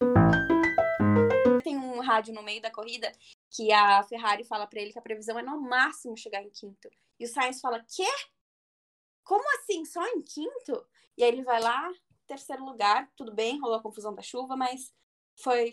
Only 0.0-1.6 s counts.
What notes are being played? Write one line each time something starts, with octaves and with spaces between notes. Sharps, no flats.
B3
A1
G6
E4
B6
E5
G#2
A#4
C5
B3